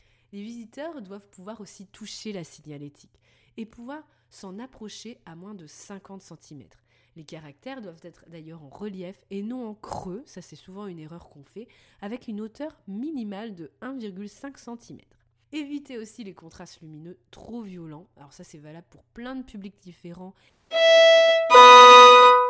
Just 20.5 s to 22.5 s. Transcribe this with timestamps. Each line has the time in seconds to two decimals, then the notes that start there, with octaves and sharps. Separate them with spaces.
20.74 E5
21.51 B4 D#6